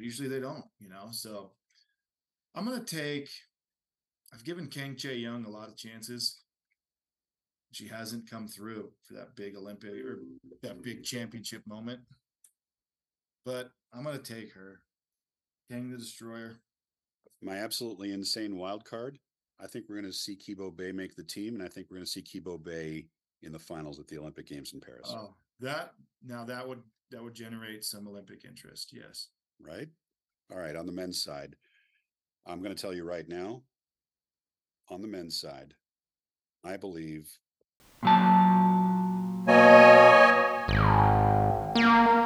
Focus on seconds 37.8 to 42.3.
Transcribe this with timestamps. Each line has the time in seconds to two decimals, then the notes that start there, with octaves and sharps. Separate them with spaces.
38.03 A#2 F#3 A5
39.48 B2 A#3 C#5 D#5 G#5
40.68 G#1
41.75 A#3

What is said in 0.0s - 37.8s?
Usually they don't, you know. So I'm gonna take I've given Kang Chae Young a lot of chances. She hasn't come through for that big Olympic or that big championship moment. But I'm gonna take her. Kang the Destroyer. My absolutely insane wild card. I think we're going to see Ki Bo Bae make the team, and I think we're going to see Ki Bo Bae in the finals at the Olympic Games in Paris. Oh, that now that would that would generate some Olympic interest. Yes. right? All right, on the men's side, I'm going to tell you right now, on the men's side, I believe